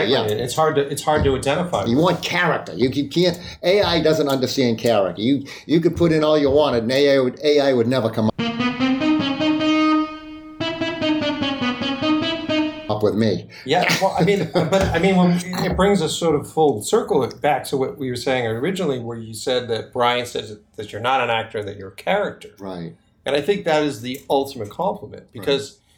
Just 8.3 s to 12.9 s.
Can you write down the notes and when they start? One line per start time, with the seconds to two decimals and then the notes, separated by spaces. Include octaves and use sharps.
8.40 A#3
8.60 B3
8.80 C4
9.01 D#4
9.21 C#4
9.40 D#4
9.60 D#4
10.61 E4
10.81 E4
11.02 D#4
11.22 D4
11.42 C#4
11.62 B3
11.82 C#4
12.02 D#4
12.22 E4
12.49 D#4